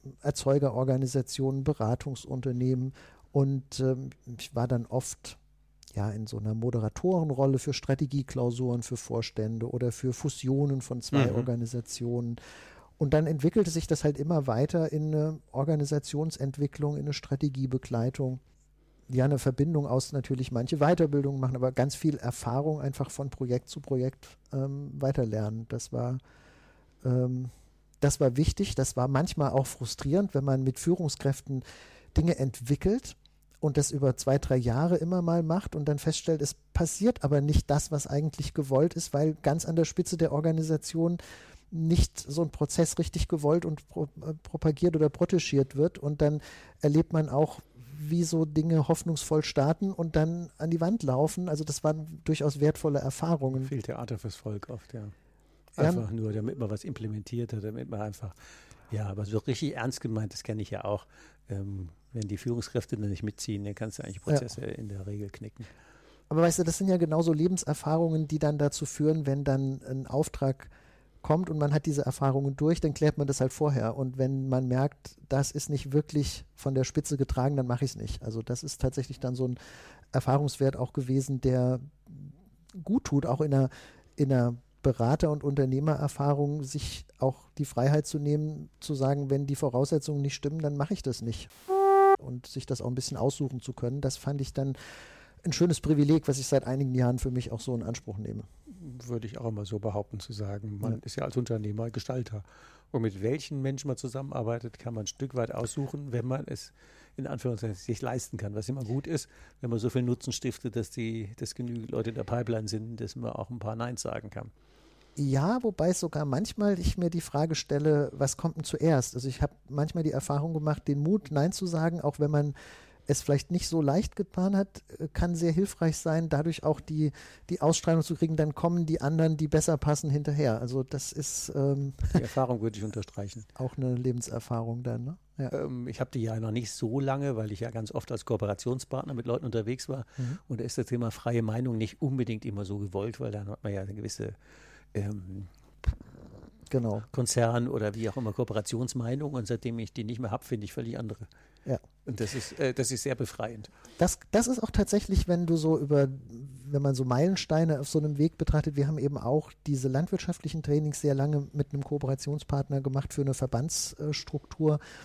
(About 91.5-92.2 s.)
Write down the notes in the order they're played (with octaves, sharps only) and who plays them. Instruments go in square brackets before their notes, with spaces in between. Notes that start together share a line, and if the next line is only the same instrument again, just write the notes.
[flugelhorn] G4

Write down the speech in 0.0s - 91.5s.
Erzeugerorganisationen, Beratungsunternehmen und ähm, ich war dann oft ja in so einer Moderatorenrolle für Strategieklausuren für Vorstände oder für Fusionen von zwei Mhm. Organisationen. Und dann entwickelte sich das halt immer weiter in eine Organisationsentwicklung, in eine Strategiebegleitung. Ja, eine Verbindung aus natürlich manche Weiterbildungen machen, aber ganz viel Erfahrung einfach von Projekt zu Projekt ähm, weiterlernen. Das war, ähm, das war wichtig. Das war manchmal auch frustrierend, wenn man mit Führungskräften Dinge entwickelt und das über zwei, drei Jahre immer mal macht und dann feststellt, es passiert aber nicht das, was eigentlich gewollt ist, weil ganz an der Spitze der Organisation nicht so ein Prozess richtig gewollt und pro, äh, propagiert oder protegiert wird und dann erlebt man auch, wie so Dinge hoffnungsvoll starten und dann an die Wand laufen. Also das waren durchaus wertvolle Erfahrungen. Viel Theater fürs Volk oft, ja. Ja. Einfach nur, damit man was implementiert hat, damit man einfach, ja, aber so richtig ernst gemeint, das kenne ich ja auch. Ähm, wenn die Führungskräfte dann nicht mitziehen, dann kannst du eigentlich Prozesse in der Regel knicken. Aber weißt du, das sind ja genauso Lebenserfahrungen, die dann dazu führen, wenn dann ein Auftrag kommt und man hat diese Erfahrungen durch, dann klärt man das halt vorher. Und wenn man merkt, das ist nicht wirklich von der Spitze getragen, dann mache ich es nicht. Also das ist tatsächlich dann so ein Erfahrungswert auch gewesen, der gut tut, auch in einer, in einer Berater- und Unternehmererfahrung, sich auch die Freiheit zu nehmen, zu sagen, wenn die Voraussetzungen nicht stimmen, dann mache ich das nicht.